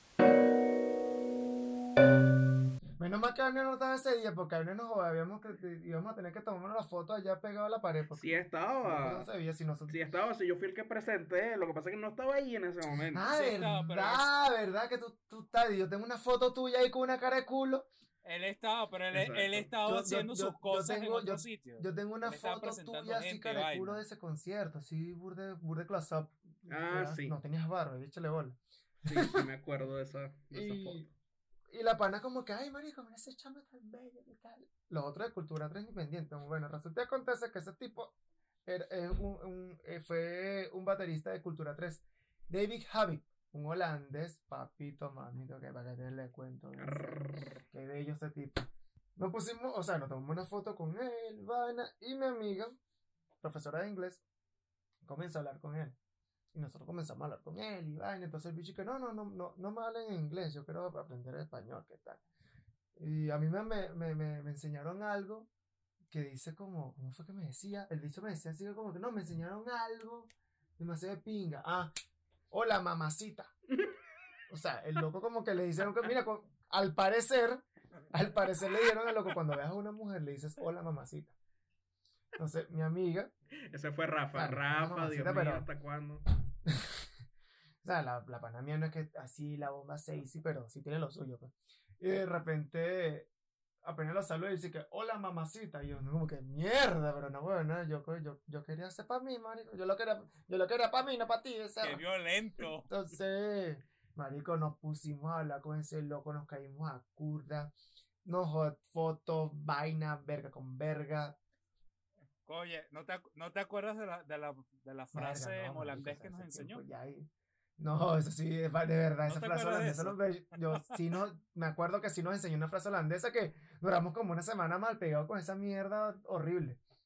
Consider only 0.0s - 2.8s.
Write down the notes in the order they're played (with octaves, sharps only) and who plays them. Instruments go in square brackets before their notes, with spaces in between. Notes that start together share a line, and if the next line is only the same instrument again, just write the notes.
[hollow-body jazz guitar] B3 D#4 F#4 [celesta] A#4 C#5 D5
[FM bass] C3 [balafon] C#5 [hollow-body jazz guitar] D5 [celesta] F#6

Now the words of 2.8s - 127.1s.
Menos mal que Abner no estaba ese día, porque Abner nos habíamos que íbamos a tener que tomar la foto allá pegado a la pared. Porque Sí estaba. no se veía si nosotros. Sí estaba, si yo fui el que presenté. Lo que pasa es que no estaba ahí en ese momento. Ah, Sí estaba, pero verdad, verdad que tú, tú estás. Yo tengo una foto tuya ahí con una cara de culo. Él estaba, pero él, estaba Yo- haciendo yo- sus yo cosas tengo- en otro yo- sitio. Yo tengo una Él foto tuya así cara de culo de ese concierto, así burde, burde close up. Ah, sí. No tenías barba, échale bola. Sí, sí me acuerdo de esa, de esa Y, foto. Y la pana como que, ay, marico, mira ese chama tan bello y tal. Los otros de Cultura 3 Independiente. Bueno, resulta que acontece que ese tipo era- es un- un- eh, fue un baterista de Cultura 3. David Havik, un holandés, papito, mamito, que para que te le cuento. Qué bello ese tipo. Nos pusimos, o sea, nos tomamos una foto con él, vaina, y mi amiga, profesora de inglés, comienza a hablar con él. Y nosotros comenzamos a hablar con él y vaina. Entonces el bicho que no, no, no, no, no me hablen en inglés, yo quiero aprender español, ¿qué tal? Y a mí me, me, me, me, enseñaron algo que dice como, ¿cómo fue que me decía? El bicho me decía así como que no, me enseñaron algo demasiado de pinga. Ah, hola mamacita. O sea, el loco como que le dijeron que, mira, al parecer, al parecer le dijeron al loco, cuando veas a una mujer le dices hola mamacita. Entonces, mi amiga, Ese fue Rafa. Claro, Rafa, mamacita, Dios mío, pero- ¿hasta cuándo? o sea, la, la pana mía no es que así la bomba sexy, pero sí tiene lo suyo, pues. Y de repente, apenas lo saludo y dice que, hola mamacita. Y yo, como que mierda, pero no, bueno, yo, yo, yo quería hacer para mí, marico. Yo lo quería, yo lo quería para mí, no para ti, esa. Qué violento. Entonces, marico, nos pusimos a hablar con ese loco, nos caímos a curda, nos jod- fotos, vaina, verga con verga. Oye, ¿no te, no te acuerdas de la, de la, de la frase Verga, en no, holandés marico, que nos enseñó? ya ahí- No, eso sí, de verdad, esa frase holandesa. lo- Yo sí no, me acuerdo que sí nos enseñó una frase holandesa que duramos como una semana mal pegado con esa mierda horrible.